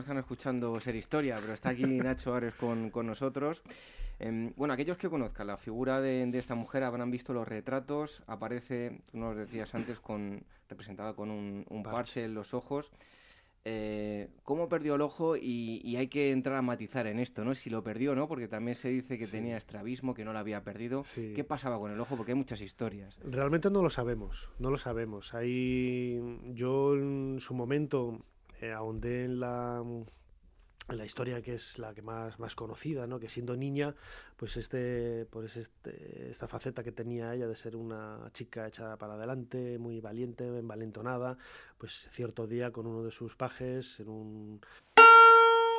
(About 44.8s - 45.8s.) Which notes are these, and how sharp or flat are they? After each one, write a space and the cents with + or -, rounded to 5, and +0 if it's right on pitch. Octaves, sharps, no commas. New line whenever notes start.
A#4 -30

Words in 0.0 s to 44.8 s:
están escuchando Ser Historia, pero está aquí Nacho Ares con, con nosotros. Em, bueno, aquellos que conozcan la figura de, de, esta mujer habrán visto los retratos, aparece, tú nos decías antes, con, representada con un, un parche en los ojos. Eh, cómo perdió el ojo y, hay que entrar a matizar en esto, ¿no? Si lo perdió, ¿no? Porque también se dice que tenía estrabismo, que no lo había perdido. ¿Qué pasaba con el ojo? Porque hay muchas historias. Realmente no lo sabemos, no lo sabemos. Hay, yo en su momento eh, ahondé en la la historia que es la que más, más conocida, ¿no? que siendo niña, pues este, pues este, esta faceta que tenía ella de ser una chica echada para adelante, muy valiente, envalentonada, pues cierto día con uno de sus pajes, en un